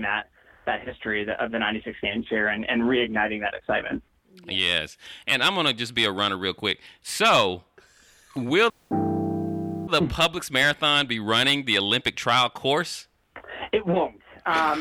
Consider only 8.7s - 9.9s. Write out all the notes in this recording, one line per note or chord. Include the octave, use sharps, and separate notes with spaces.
G2 E3 A3 G5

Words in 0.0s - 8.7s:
that that history of the, of the 96 games here and, and reigniting that excitement. Yes. And I'm going to just be a runner real quick. So, will